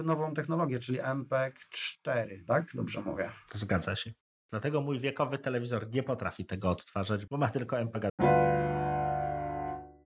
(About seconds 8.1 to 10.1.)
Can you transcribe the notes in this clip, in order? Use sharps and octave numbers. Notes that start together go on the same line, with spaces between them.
G1 D2 F4 B4